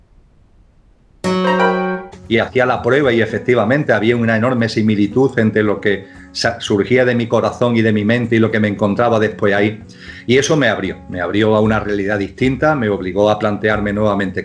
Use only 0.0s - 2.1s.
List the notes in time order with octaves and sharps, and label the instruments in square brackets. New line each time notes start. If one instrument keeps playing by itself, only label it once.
[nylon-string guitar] F#3
[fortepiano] C5 A#5
A#4 G5 B5